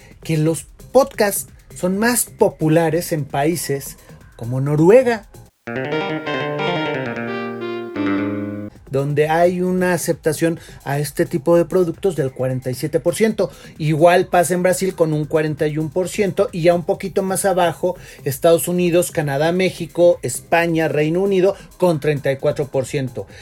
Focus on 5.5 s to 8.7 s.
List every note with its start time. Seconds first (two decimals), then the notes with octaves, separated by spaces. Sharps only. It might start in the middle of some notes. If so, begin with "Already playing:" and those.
5.67 A#2
5.76 C3
5.85 D3
5.92 D#3 A#4
6.01 G3
6.10 D#3
6.27 D3 C5
6.34 C3
6.40 D3
6.59 G3 A#4
6.67 F3
6.76 D#3
6.86 D3
6.94 C3
7.06 A#2
7.16 A#2
7.28 G4
7.62 F4
7.95 G#2 D4
8.06 G2
8.18 G#2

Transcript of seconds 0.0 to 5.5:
que los podcasts son más populares en países como Noruega,